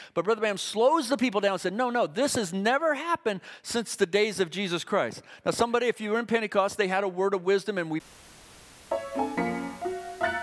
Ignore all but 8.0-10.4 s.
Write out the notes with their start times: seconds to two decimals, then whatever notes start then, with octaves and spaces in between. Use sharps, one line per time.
8.91 C#5 E5
9.15 C4 D4 A4 G#5
9.37 F#2 F3 A#3 F4 B6 C#7
9.81 F#4 F5
10.21 E5 F5 A#5 F#6 A6 C#7